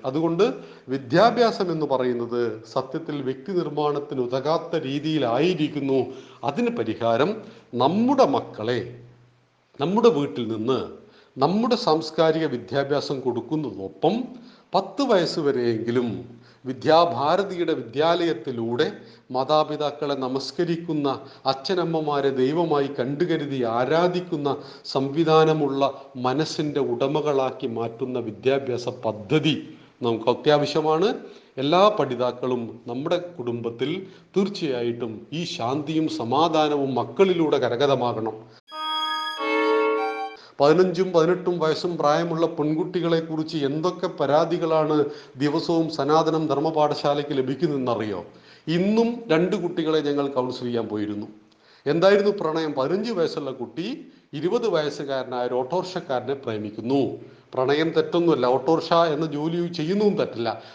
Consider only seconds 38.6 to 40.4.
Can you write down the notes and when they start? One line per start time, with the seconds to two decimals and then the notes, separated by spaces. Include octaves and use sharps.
38.72 D#4 G#6
39.38 C#4 D#4 A4
39.97 G5